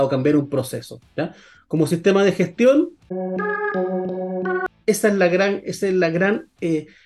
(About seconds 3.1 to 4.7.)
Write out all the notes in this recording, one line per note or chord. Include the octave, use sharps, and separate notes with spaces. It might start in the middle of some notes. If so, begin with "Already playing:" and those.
Already playing: F#3
G#4
F#3
F#3
F#4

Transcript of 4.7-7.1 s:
esa es la gran, esa es la gran eh,